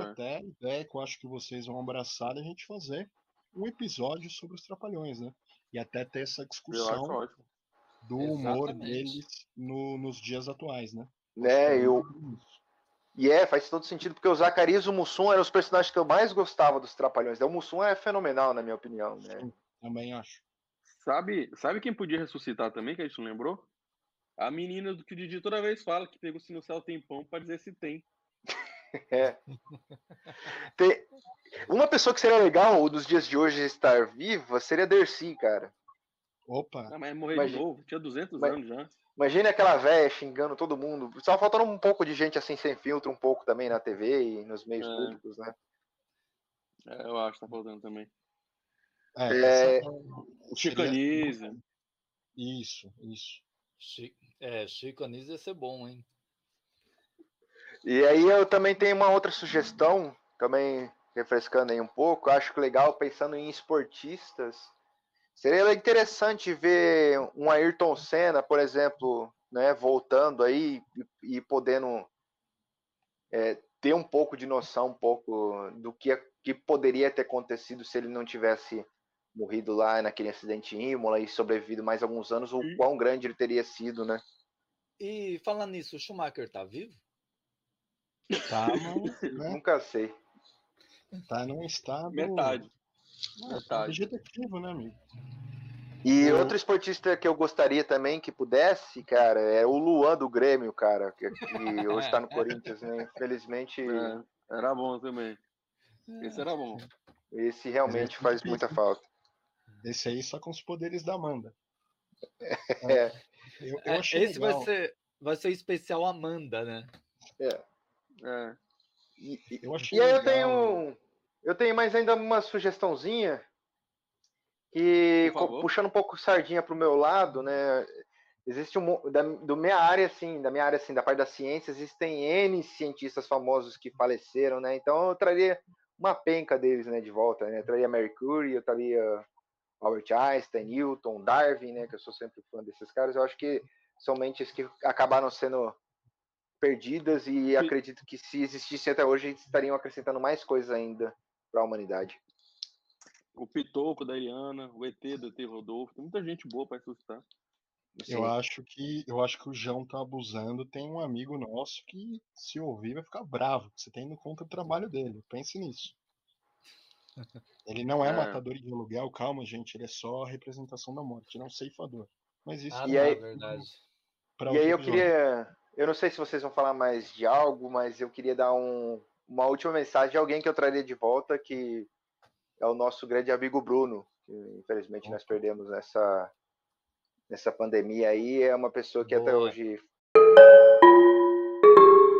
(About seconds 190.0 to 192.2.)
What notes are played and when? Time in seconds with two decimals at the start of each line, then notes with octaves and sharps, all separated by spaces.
190.15 A4
190.37 C#5
190.82 F4
191.63 G#4
191.77 G4